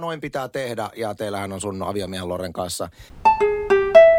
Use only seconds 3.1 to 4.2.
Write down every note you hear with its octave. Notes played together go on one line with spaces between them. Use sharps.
A5
G#4
G4
E5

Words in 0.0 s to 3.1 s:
noin pitää tehdä ja teillähän on sun aviomiehen Loren kanssa